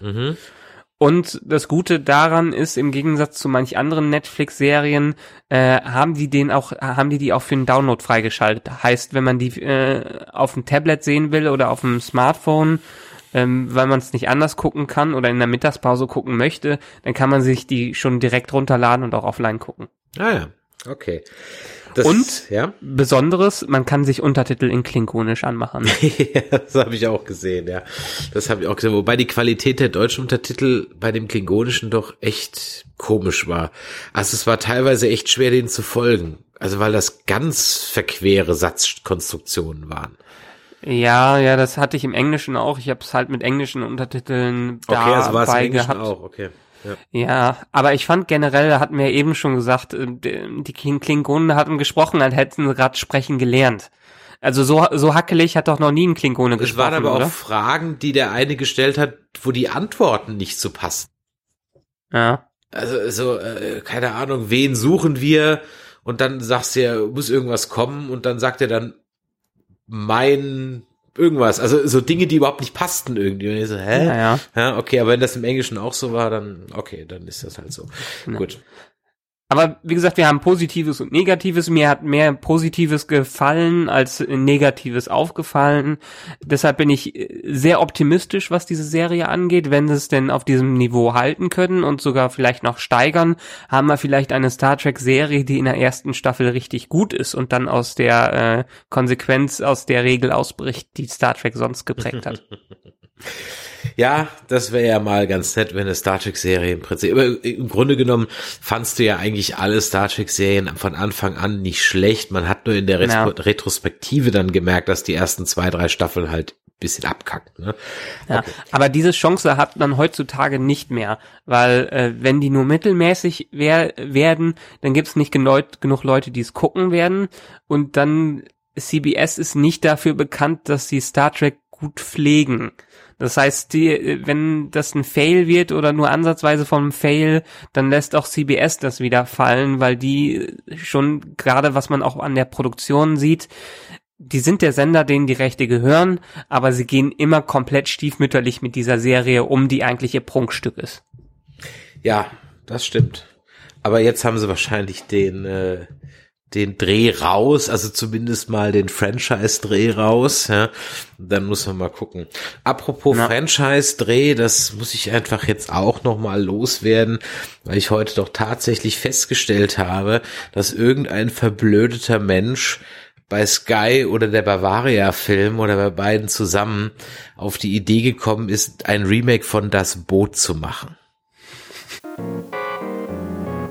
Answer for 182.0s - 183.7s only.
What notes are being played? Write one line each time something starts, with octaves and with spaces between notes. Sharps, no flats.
D#4 F4
A2 F3 A#3 C#4
G#4 C5 C#5 F#5 B5 D6
G3 A#3 D#4 C5
F2 F#3 G#3 D4
F2 B2 G#4 C#5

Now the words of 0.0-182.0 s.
Mhm. Und das Gute daran ist, im Gegensatz zu manch anderen Netflix-Serien, äh, haben die den auch, haben die die auch für den Download freigeschaltet. Heißt, wenn man die äh, auf dem Tablet sehen will oder auf dem Smartphone, ähm, weil man es nicht anders gucken kann oder in der Mittagspause gucken möchte, dann kann man sich die schon direkt runterladen und auch offline gucken. Ah ja, okay. Das, und ja? Besonderes, man kann sich Untertitel in Klingonisch anmachen. das habe ich auch gesehen, ja. Das habe ich auch gesehen. Wobei die Qualität der deutschen Untertitel bei dem Klingonischen doch echt komisch war. Also es war teilweise echt schwer, denen zu folgen. Also weil das ganz verquere Satzkonstruktionen waren. Ja, ja, das hatte ich im Englischen auch. Ich habe es halt mit englischen Untertiteln okay, dabei also war es im Englischen gehabt. auch, okay. Ja. ja, aber ich fand generell, hatten wir eben schon gesagt, äh, die Klingonen hatten gesprochen, als hätten sie gerade sprechen gelernt. Also so, so hackelig hat doch noch nie ein Klingone gesprochen, Es waren aber oder? auch Fragen, die der eine gestellt hat, wo die Antworten nicht so passen. Ja. Also so, äh, keine Ahnung, wen suchen wir? Und dann sagst du ja, muss irgendwas kommen und dann sagt er dann mein irgendwas. Also so Dinge, die überhaupt nicht passten irgendwie. Und ich so, hä? Ja, ja. ja, okay, aber wenn das im Englischen auch so war, dann okay, dann ist das halt so. Ja. Gut. Aber wie gesagt, wir haben Positives und Negatives. Mir hat mehr Positives gefallen als Negatives aufgefallen. Deshalb bin ich äh, sehr optimistisch, was diese Serie angeht. Wenn sie es denn auf diesem Niveau halten können und sogar vielleicht noch steigern, haben wir vielleicht eine Star Trek-Serie, die in der ersten Staffel richtig gut ist und dann aus der äh, Konsequenz, aus der Regel ausbricht, die Star Trek sonst geprägt hat. Ja, das wäre ja mal ganz nett, wenn eine Star Trek-Serie im Prinzip. Aber im Grunde genommen fandst du ja eigentlich alle Star Trek-Serien von Anfang an nicht schlecht. Man hat nur in der Ret ja. Retrospektive dann gemerkt, dass die ersten zwei, drei Staffeln halt bisschen abkackt. Ne? Ja, okay. aber diese Chance hat man heutzutage nicht mehr, weil äh, wenn die nur mittelmäßig wer werden, dann gibt's nicht genug, genug Leute, die es gucken werden und dann CBS ist nicht dafür bekannt, dass sie Star Trek gut pflegen. Das heißt, die, wenn das ein Fail wird oder nur ansatzweise vom Fail, dann lässt auch CBS das wieder fallen, weil die schon gerade, was man auch an der Produktion sieht, die sind der Sender, denen die Rechte gehören, aber sie gehen immer komplett stiefmütterlich mit dieser Serie um, die eigentlich ihr Prunkstück ist. Ja, das stimmt. Aber jetzt haben sie wahrscheinlich den äh, den Dreh raus, also zumindest mal den Franchise-Dreh raus. Ja. Dann muss man mal gucken. Apropos. Franchise-Dreh, das muss ich einfach jetzt auch noch mal loswerden, weil ich heute doch tatsächlich festgestellt habe, dass irgendein verblödeter Mensch bei Sky oder der Bavaria-Film oder bei beiden zusammen auf die Idee gekommen ist, ein Remake von Das Boot zu machen.